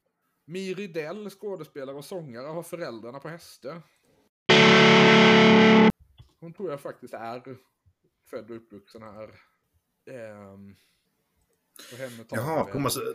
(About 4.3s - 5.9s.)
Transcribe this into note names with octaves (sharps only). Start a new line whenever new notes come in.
F#3 A3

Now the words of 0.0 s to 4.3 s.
Miri Dell, skådespelare och sångare, har föräldrarna på Hästö.